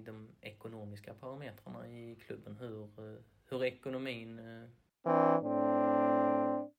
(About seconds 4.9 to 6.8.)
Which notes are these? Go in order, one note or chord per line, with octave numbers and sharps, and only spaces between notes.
E3 C4 D4
A2 C4 D4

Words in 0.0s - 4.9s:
de ekonomiska parametrarna i klubben? Hur, eh, hur ekonomin eh,